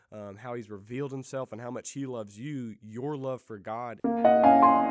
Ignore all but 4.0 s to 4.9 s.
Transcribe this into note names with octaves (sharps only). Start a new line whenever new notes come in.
A#3
D#5 F#5
C#4 F5 G#5
G#5 C6